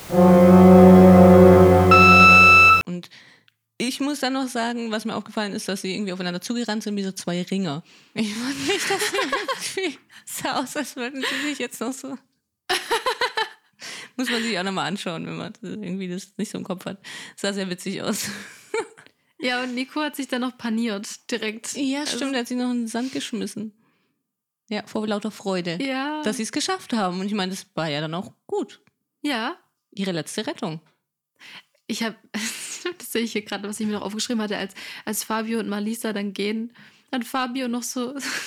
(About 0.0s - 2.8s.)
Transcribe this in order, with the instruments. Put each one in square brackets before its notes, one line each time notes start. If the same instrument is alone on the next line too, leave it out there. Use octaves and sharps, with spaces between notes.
[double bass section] F#2 F3 F#3
[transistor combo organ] E6